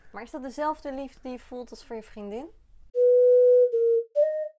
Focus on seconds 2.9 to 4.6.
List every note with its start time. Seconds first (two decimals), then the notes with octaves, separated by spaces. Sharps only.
2.95 B4
3.72 A#4
4.16 D5
4.22 D#5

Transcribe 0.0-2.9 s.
Maar is dat dezelfde liefde die je voelt als voor je vriendin?